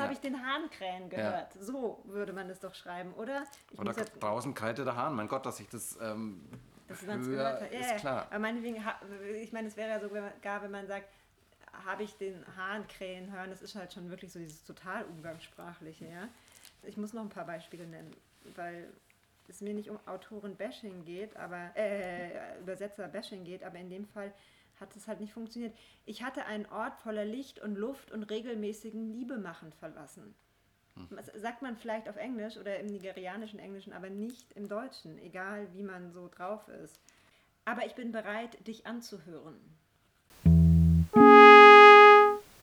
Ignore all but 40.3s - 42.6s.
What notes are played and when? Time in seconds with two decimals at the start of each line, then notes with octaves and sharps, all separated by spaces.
40.46 E2
41.16 A#3 C#4 G#4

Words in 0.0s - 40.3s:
habe ich den Hahn krähen gehört. So würde man es doch schreiben, oder? Ich Oder jetzt- draußen kreilte der Hahn. Mein Gott, dass ich das ähm, dass höre, gehört hat. Ja, ist ja. klar. Aber meinetwegen, ich meine, es wäre ja sogar, wenn man sagt, habe ich den Hahn krähen hören, das ist halt schon wirklich so dieses total umgangssprachliche, ja. Ich muss noch ein paar Beispiele nennen, weil es mir nicht um Autoren-Bashing geht, aber äh, Übersetzer-Bashing geht, aber in dem Fall hat es halt nicht funktioniert. Ich hatte einen Ort voller Licht und Luft und regelmäßigen Liebemachen verlassen. Das sagt man vielleicht auf Englisch oder im nigerianischen Englischen, aber nicht im Deutschen, egal wie man so drauf ist. Aber ich bin bereit, dich anzuhören.